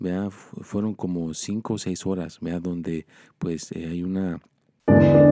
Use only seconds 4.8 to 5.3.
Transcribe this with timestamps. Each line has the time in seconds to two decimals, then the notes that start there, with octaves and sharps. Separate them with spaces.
4.88 E2 D3 G#3 D4 D5
5.14 D4 D5